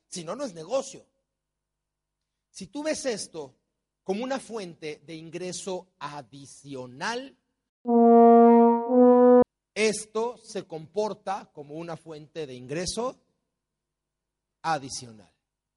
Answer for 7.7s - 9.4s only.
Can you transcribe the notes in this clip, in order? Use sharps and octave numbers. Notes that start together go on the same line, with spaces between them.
A#3
B3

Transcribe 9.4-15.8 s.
esto se comporta como una fuente de ingreso adicional.